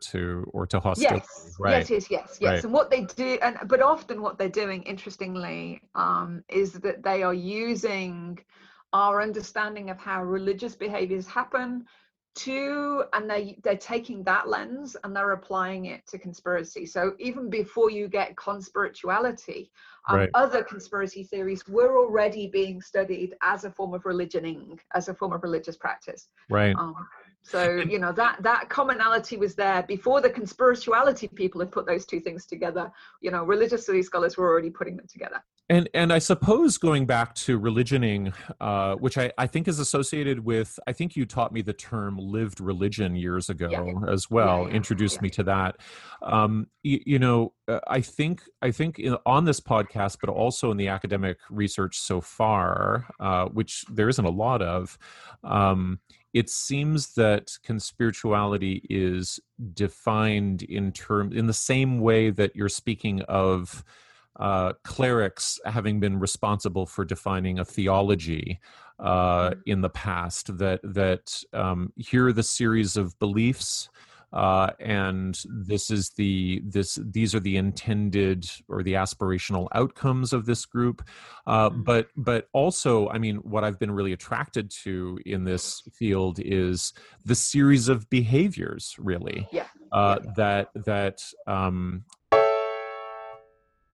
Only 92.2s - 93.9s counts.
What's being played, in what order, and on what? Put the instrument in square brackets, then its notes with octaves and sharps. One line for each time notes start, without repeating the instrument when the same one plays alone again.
[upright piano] A4 C#5 E5 G5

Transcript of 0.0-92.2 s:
to or to hostility. Yes, right. yes, yes, yes, yes. Right. And what they do, and but often what they're doing, interestingly, um, is that they are using our understanding of how religious behaviors happen to and they they're taking that lens and they're applying it to conspiracy. So even before you get conspirituality um, right. other conspiracy theories were already being studied as a form of religioning as a form of religious practice. Right. Um, so you know that that commonality was there before the conspirituality people had put those two things together. You know religious studies scholars were already putting them together and and I suppose going back to religioning, uh, which I, I think is associated with, I think you taught me the term lived religion years ago yeah. as well. Yeah, yeah, introduced me to that. Um, you, you, know, uh, I think I think in, on this podcast, but also in the academic research so far, uh, which there isn't a lot of. Um, it seems that conspirituality is defined in terms in the same way that you're speaking of uh, clerics having been responsible for defining a theology uh, mm-hmm. in the past. That that um, here are the series of beliefs. Uh, and this is the this these are the intended or the aspirational outcomes of this group uh, mm-hmm. but but also i mean what i've been really attracted to in this field is the series of behaviors really yeah. Uh, that that um,